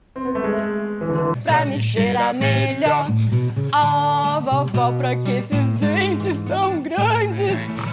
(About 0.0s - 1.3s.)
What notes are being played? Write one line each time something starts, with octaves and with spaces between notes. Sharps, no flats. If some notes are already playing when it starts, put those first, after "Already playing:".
C4
B3
A3
G#3
E3
D3
E3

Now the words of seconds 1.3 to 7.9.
pra me cheirar melhor. Ó, oh, vovó, pra que esses dentes tão grandes?